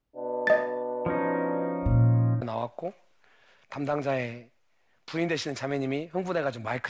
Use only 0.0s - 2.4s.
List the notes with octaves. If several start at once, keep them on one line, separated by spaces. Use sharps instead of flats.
B2 D4
D#5 A6
F3 C#4 D#4
A#2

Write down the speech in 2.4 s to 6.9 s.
나왔고 담당자의 부인 되시는 자매님이 흥분해가지고 마이크